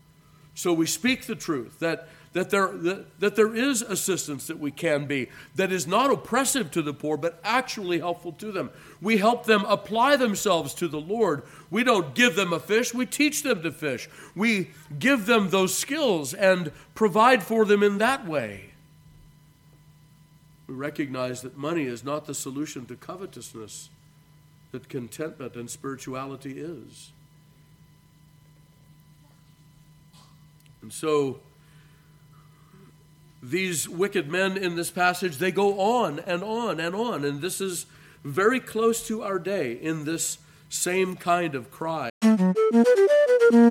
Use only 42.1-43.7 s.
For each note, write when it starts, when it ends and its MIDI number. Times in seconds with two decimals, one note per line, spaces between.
42.22 42.36 57
42.38 42.51 54
42.56 42.71 69
42.72 42.82 58
42.85 42.93 71
42.96 43.08 67
43.08 43.24 74
43.27 43.36 71
43.40 43.51 70
43.52 43.68 58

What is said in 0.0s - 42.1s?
So we speak the truth that that there, that, that there is assistance that we can be that is not oppressive to the poor, but actually helpful to them. We help them apply themselves to the Lord. We don't give them a fish, we teach them to fish. We give them those skills and provide for them in that way. We recognize that money is not the solution to covetousness, that contentment and spirituality is. And so, these wicked men in this passage, they go on and on and on. And this is very close to our day in this same kind of cry.